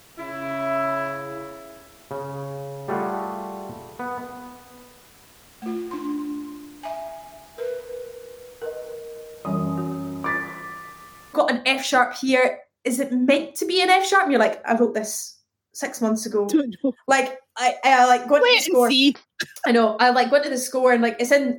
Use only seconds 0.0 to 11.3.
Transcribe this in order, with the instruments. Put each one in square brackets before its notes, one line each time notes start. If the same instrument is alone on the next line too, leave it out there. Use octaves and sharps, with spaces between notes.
[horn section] C#3 E4
[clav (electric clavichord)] C#3
G3 A3 F4 F#4 G#4
B3
[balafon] A3 F4
D4 C6
E5 G#5
[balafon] A#4 [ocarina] B4
[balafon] A#4 B4 D#5
[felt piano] F#2 D#6 [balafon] E3 G3
[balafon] F#4
[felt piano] D6 A6 B6